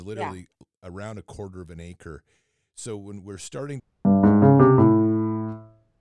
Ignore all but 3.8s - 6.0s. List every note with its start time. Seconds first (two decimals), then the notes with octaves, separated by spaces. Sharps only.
4.05 G2
4.23 G#2
4.42 C#3
4.60 C3
4.78 A2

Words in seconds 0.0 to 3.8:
literally around a quarter of an acre. So when we're starting